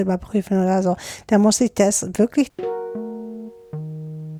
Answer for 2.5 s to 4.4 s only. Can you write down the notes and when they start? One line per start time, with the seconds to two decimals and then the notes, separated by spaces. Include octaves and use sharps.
2.59 F#4 A#4
2.95 A3
3.73 D#3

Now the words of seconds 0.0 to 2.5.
überprüfen oder so. Der muss sich, der ist wirklich